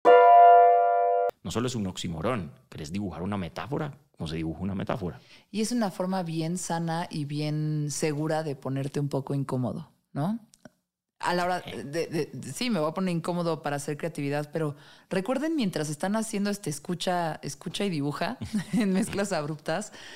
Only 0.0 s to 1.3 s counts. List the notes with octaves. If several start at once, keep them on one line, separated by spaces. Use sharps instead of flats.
B4 D5 F5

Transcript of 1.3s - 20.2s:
No solo es un oximorón, querés dibujar una metáfora, como se dibuja una metáfora. Y es una forma bien sana y bien segura de ponerte un poco incómodo, ¿no? A la hora de, sí, me voy a poner incómodo para hacer creatividad, pero recuerden mientras están haciendo este escucha, escucha y dibuja en mezclas abruptas,